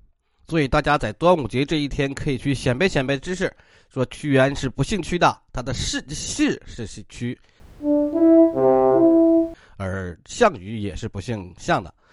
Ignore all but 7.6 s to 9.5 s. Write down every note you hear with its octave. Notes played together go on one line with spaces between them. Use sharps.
D4
E4
C3
E4